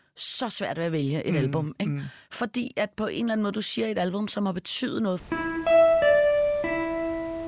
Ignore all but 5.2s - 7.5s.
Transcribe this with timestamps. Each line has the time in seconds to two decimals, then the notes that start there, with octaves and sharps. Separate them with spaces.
5.32 E4
5.67 E5
6.02 D5
6.64 E4